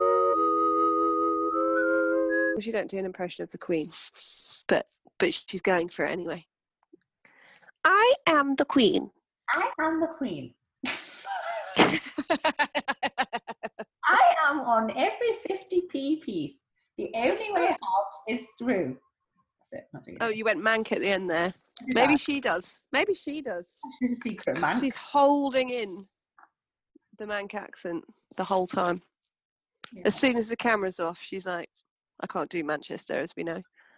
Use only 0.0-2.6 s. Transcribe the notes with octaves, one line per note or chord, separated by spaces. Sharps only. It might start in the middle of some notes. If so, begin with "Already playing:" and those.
Already playing: F#4 A#4 C#5 D#6
E4 G#4 B4
E4 G#4 C5 E6
F#6
F6
G#6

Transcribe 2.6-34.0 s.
as you don't do an impression of the Queen, but but she's going for it anyway. I am the Queen. I am the Queen. Am on every 50p piece. The only way oh. out is through. That's it. Not oh, you went Manc at the end there. Maybe that. she does. Maybe she does. She's a secret man. She's holding in the Manc accent the whole time. Yeah. As soon as the camera's off, she's like, I can't do Manchester, as we know.